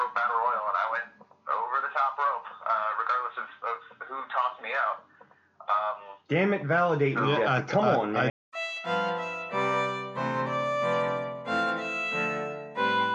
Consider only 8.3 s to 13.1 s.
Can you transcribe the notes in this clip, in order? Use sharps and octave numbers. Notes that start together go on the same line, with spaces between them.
E5
G2 F3 B3 F5
E5
C3 G3 B3 D5
D2 C3 E3 A3 C5
D5
D2 C3 F3 B3
F2 E3 A3 C4 F5
E5
D2 D3 F3
A2 G3 C4 B4